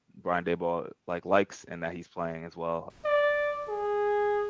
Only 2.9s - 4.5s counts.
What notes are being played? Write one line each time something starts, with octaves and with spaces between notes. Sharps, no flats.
D5
G#4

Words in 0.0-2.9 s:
Brian Daboll like likes and that he's playing as well.